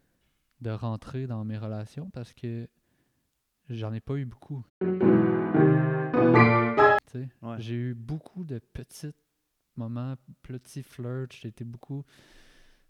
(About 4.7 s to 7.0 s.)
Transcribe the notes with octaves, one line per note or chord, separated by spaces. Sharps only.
F#3
G#2 B2 E3 F#3
C3 D#3
B2 E3 B3
A#2 A4 D6 B6 C7 D7
G#4 D#5 G#5 E6 G#6